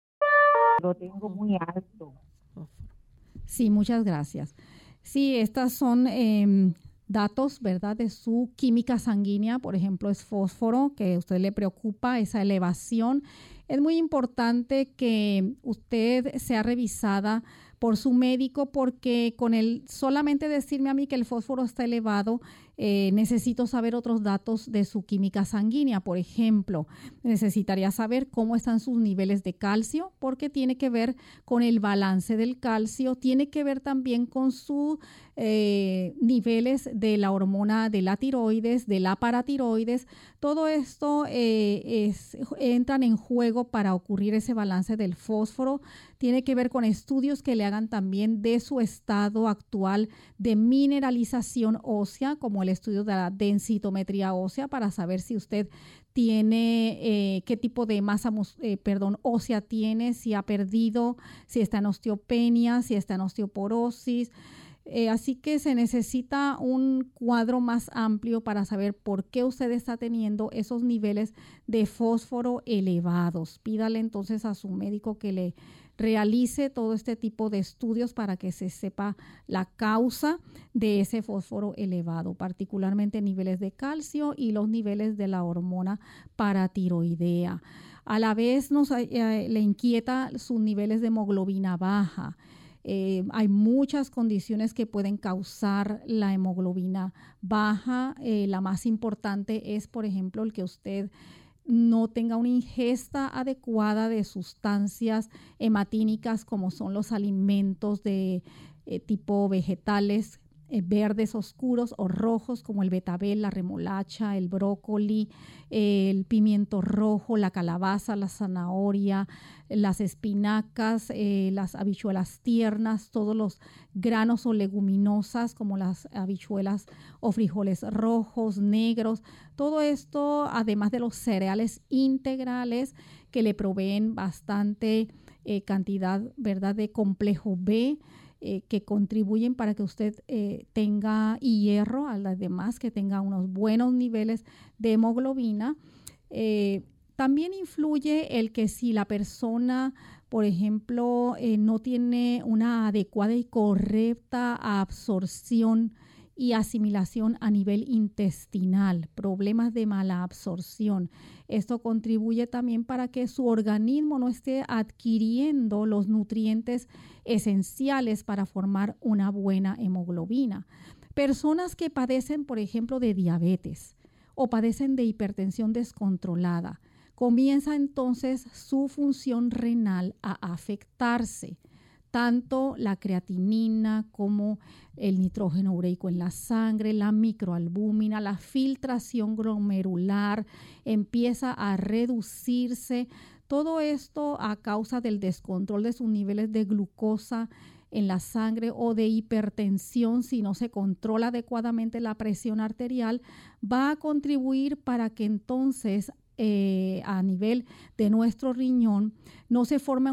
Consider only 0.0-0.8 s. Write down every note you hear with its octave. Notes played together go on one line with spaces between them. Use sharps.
D5
A#4